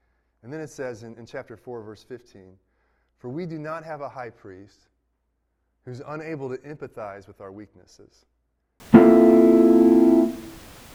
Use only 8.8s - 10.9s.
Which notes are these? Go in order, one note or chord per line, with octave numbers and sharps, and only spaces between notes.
A#3 C4 E4 F4 A4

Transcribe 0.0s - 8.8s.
And then it says in, in chapter 4, verse 15, For we do not have a high priest who's unable to empathize with our weaknesses,